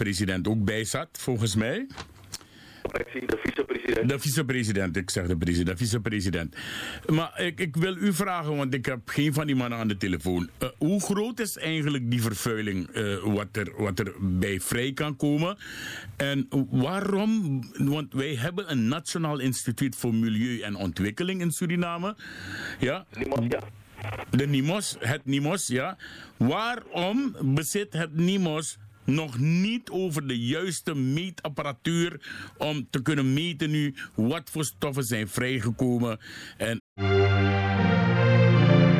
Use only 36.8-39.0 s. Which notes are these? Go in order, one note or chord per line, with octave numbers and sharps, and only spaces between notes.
G2 G3 F5
G4
A#2 F3 A#4
C5
F2 D3 F3 D5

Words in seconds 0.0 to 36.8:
president ook bij zat, volgens mij de vicepresident. De vicepresident, ik zeg de president, vicepresident. Maar ik, ik wil u vragen, want ik heb geen van die mannen aan de telefoon. Uh, hoe groot is eigenlijk die vervuiling uh, wat, er, wat er bij vrij kan komen? En waarom, want wij hebben een Nationaal Instituut voor Milieu en Ontwikkeling in Suriname. Ja? NIMOS, ja. De NIMOS, het NIMOS, ja. Waarom bezit het NIMOS nog niet over de juiste meetapparatuur om te kunnen meten nu wat voor stoffen zijn vrijgekomen en,